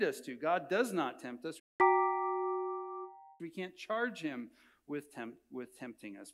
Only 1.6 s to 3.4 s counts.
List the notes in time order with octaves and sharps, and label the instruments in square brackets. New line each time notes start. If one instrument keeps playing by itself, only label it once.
[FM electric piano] F#4 D6 [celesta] G5 A#5 B6